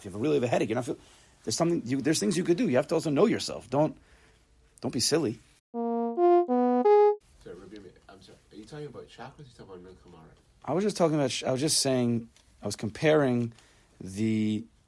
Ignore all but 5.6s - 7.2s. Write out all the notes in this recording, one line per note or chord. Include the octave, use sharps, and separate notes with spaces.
A#3
F4
B3
G#4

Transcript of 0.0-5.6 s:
If you have a really have a headache, you're not feel, there's something, you, there's things you could do. You have to also know yourself. Don't, don't be silly.